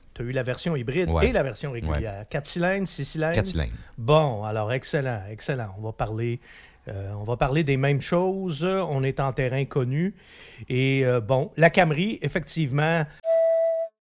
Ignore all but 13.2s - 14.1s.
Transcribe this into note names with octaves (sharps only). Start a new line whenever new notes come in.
E5